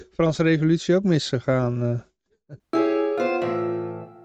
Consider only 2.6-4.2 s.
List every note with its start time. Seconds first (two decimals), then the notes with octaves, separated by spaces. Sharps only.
2.73 E4 G4 G#4 C#5
3.17 B3 F4 C5
3.41 A2 E3 E5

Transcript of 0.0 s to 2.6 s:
Franse revolutie ook misgegaan.